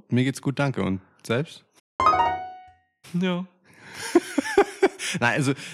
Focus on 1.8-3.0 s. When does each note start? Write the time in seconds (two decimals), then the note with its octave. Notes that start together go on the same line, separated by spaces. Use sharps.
2.00 C6
2.06 D#6
2.13 F#5
2.19 A#5
2.25 F#5